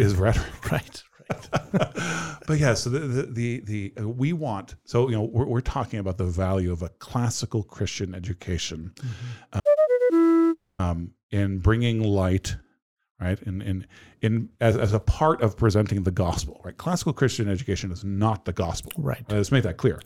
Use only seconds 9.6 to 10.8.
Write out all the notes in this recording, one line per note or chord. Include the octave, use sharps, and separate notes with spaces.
D5
D#5
B4
B4
E4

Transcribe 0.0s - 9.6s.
Is rhetoric. Right. but yeah, so the, the, the the we want so you know we're, we're talking about the value of a classical Christian education mm-hmm.